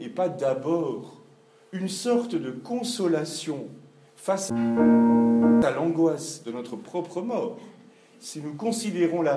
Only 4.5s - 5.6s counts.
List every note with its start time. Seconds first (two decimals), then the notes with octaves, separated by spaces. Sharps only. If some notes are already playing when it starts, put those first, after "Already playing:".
Already playing: A#2
4.77 A#3 D#4
5.10 A#2
5.42 A#3 D#4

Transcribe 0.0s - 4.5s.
et pas d'abord, une sorte de consolation face